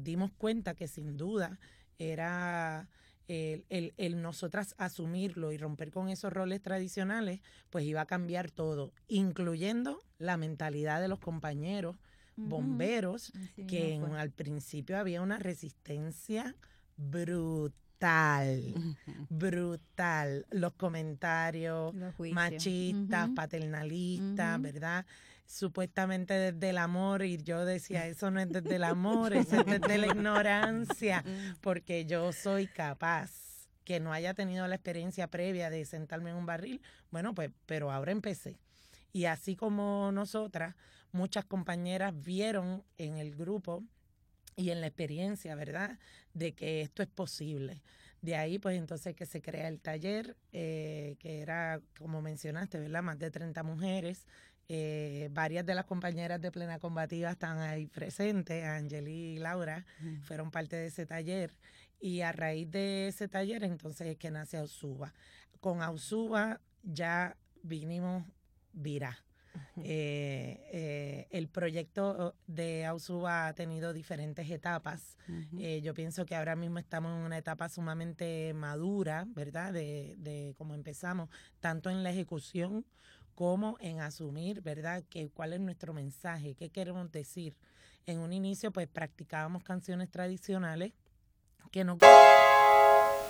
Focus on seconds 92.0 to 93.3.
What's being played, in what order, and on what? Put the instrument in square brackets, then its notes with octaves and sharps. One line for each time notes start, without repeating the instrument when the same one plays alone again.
[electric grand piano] G#4 C#5 E5 F5 G#5 C6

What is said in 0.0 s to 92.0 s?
dimos cuenta que sin duda era el, el, el, nosotras asumirlo y romper con esos roles tradicionales, pues iba a cambiar todo, incluyendo la mentalidad de los compañeros bomberos, que al principio había una resistencia brutal brutal, brutal. Los comentarios machistas, paternalistas, ¿verdad? Supuestamente desde el amor, y yo decía, eso no es desde el amor, eso es desde la ignorancia, porque yo soy capaz que no haya tenido la experiencia previa de sentarme en un barril, bueno, pues, pero ahora empecé. Y así como nosotras, muchas compañeras vieron en el grupo y en la experiencia, ¿verdad? De que esto es posible. De ahí, pues entonces que se crea el taller, eh, que era, como mencionaste, ¿verdad? Más de 30 mujeres. Eh, varias de las compañeras de Plena Combativa están ahí presentes, Angeli y Laura, fueron parte de ese taller. Y a raíz de ese taller, entonces es que nace Ausuba. Con Ausuba ya vinimos virá eh, eh, el proyecto de Ausuba ha tenido diferentes etapas. Eh, yo pienso que ahora mismo estamos en una etapa sumamente madura, ¿verdad? De, de cómo empezamos, tanto en la ejecución como en asumir, ¿verdad? Que cuál es nuestro mensaje, qué queremos decir. En un inicio, pues practicábamos canciones tradicionales que nos